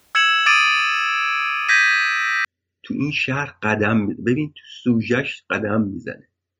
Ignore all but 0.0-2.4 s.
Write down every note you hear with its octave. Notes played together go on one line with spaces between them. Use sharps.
E6 G#6 C#7 E7 F#7
D6 D#6 A6 D7 D#7
G6 G#6 A#6 B6 D#7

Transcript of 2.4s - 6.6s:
تو این شهر قدم ببین تو سوژش قدم می‌زنه.